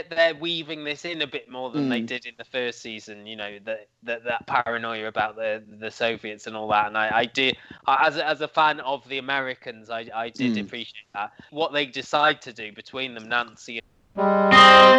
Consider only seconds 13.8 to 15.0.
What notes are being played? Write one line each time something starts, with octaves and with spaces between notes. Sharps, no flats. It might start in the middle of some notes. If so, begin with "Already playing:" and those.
G3 G#3
C4 D#5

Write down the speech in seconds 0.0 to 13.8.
they're weaving this in a bit more than they Mm. did in the first season. You know that that, that paranoia about the the Soviets and all that. And I, I did I, as a, as a fan of the Americans, I I did Mm. appreciate that. What they decide to do between them, Nancy